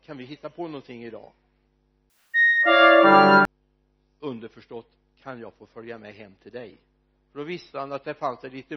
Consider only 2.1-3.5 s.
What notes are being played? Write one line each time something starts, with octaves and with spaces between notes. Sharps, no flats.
A#6
E4 C#5 D5 F5
D3 F#3 G3 F6